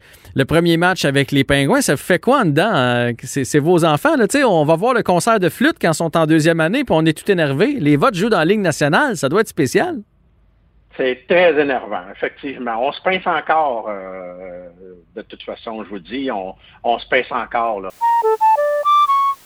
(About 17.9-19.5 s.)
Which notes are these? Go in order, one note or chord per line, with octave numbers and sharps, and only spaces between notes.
A#5
A4
A5
D5
D6
C#6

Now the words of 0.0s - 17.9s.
le, premier match avec les Pingouins, ça fait quoi dedans? C'est c'est vos enfants, là, tu sais, on va voir le concert de flûte quand ils sont en deuxième année, puis on est tout énervé. Les votes jouent dans la Ligue nationale, ça doit être spécial. C'est très énervant, effectivement. On se pince encore, euh, de toute façon, je vous dis, on, se pince encore.